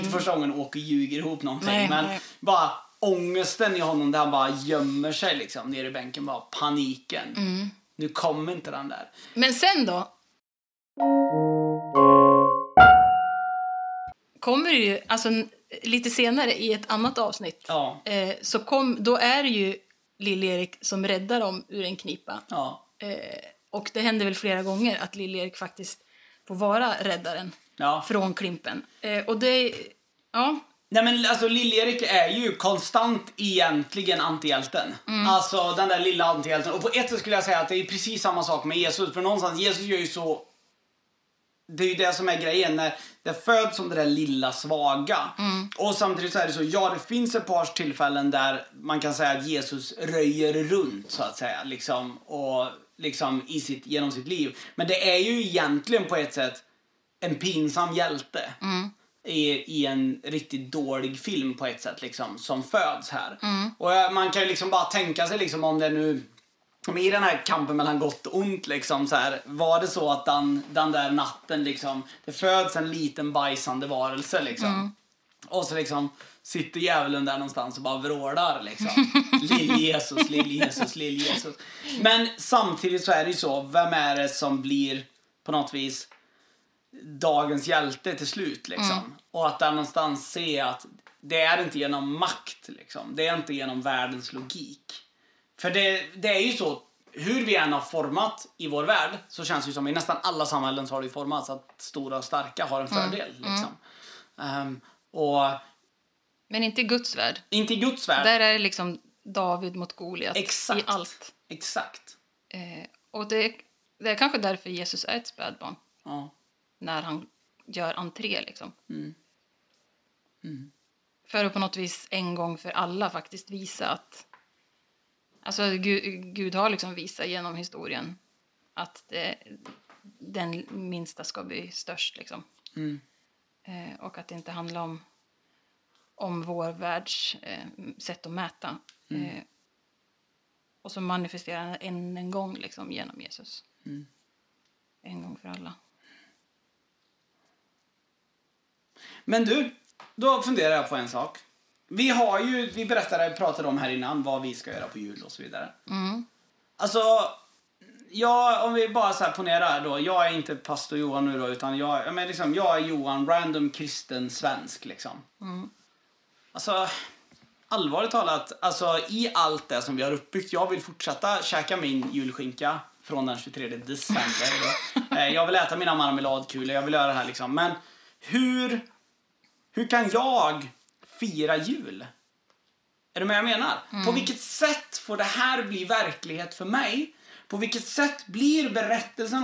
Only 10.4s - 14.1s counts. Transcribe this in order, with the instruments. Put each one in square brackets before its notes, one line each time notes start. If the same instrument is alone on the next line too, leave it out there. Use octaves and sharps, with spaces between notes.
[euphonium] C#4 [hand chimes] F5 A#5
[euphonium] D#3
[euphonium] C#3 [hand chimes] C5 C6 C#6
[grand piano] F#5 F6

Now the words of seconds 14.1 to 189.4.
kommer det ju, alltså lite senare i ett annat avsnitt, Ja. eh, så kom, då är det ju Lill-Erik som räddar dem ur en knipa. Ja. Eh, och det händer väl flera gånger att Lill-Erik faktiskt får vara räddaren Ja. från Klimpen. Eh, och det, ja, Nej men alltså Lill-Erik är ju konstant egentligen antihjälten. Alltså den där lilla antihjälten. Och på ett sätt skulle jag säga att det är precis samma sak med Jesus. För någonstans, Jesus gör ju så... Det är ju det som är grejen. När det föds som det där lilla svaga. Och samtidigt så är det så, ja det finns ett par tillfällen där man kan säga att Jesus röjer runt så att säga. Liksom, och liksom i sitt, genom sitt liv. Men det är ju egentligen på ett sätt en pinsam hjälte i, i en riktigt dålig film på ett sätt liksom, som föds här. Och eh, man kan ju liksom bara tänka sig liksom om det nu men i den här kampen mellan gott och ont liksom så här, var det så att den, den där natten liksom, det föds en liten bajsande varelse liksom. Och så liksom sitter djävulen där någonstans och bara vrålar liksom. Lill Jesus, lill Jesus, lill Jesus. Men samtidigt så är det ju så, vem är det som blir på något vis dagens hjälte till slut liksom. Och att där någonstans se att det är inte genom makt liksom. Det är inte genom världens logik. För det, det är ju så, hur vi än har format i vår värld så känns det ju som i nästan alla samhällen så har det formats att stora och starka har en fördel liksom. Ehm, och men inte i Guds värld. inte i Guds värld. Där är det liksom David mot Goliat i allt. Exakt. Eh, och det, det är kanske därför Jesus är ett spädbarn. Ja. När han gör entré. Liksom. Mm. För att på något vis en gång för alla faktiskt visa att... Alltså Gud, Gud har liksom visat genom historien att det, den minsta ska bli störst. Liksom. Mm. Eh, och att det inte handlar om, om vår världs eh, sätt att mäta. Eh, och så manifesterar han än en gång liksom, genom Jesus. En gång för alla. Men du, då funderar jag på en sak. Vi har ju, vi berättade, pratade om här innan vad vi ska göra på jul och så vidare. Mm. Alltså, ja, om vi bara så här ponerar då. Jag är inte pastor Johan nu då, utan jag, jag, men liksom, jag är Johan, random kristen svensk liksom. Alltså, allvarligt talat, alltså i allt det som vi har uppbyggt. Jag vill fortsätta käka min julskinka från den 23 december. Eh, jag vill äta mina marmeladkulor, jag vill göra det här liksom. Men hur, hur kan jag fira jul? Är du med jag menar? På vilket sätt får det här bli verklighet för mig? På vilket sätt blir berättelsen